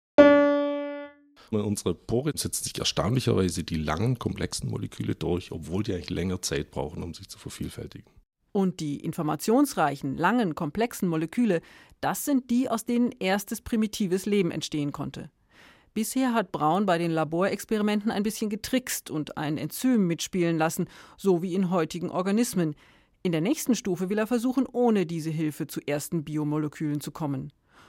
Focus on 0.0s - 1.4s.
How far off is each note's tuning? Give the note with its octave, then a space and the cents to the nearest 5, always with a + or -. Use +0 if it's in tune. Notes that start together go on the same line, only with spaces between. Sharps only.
D4 -35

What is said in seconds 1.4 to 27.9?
Und unsere Pore setzen sich erstaunlicherweise die langen, komplexen Moleküle durch, obwohl die eigentlich länger Zeit brauchen, um sich zu vervielfältigen. Und die informationsreichen, langen, komplexen Moleküle, das sind die, aus denen erstes primitives Leben entstehen konnte. Bisher hat Braun bei den Laborexperimenten ein bisschen getrickst und ein Enzym mitspielen lassen, so wie in heutigen Organismen. In der nächsten Stufe will er versuchen, ohne diese Hilfe zu ersten Biomolekülen zu kommen.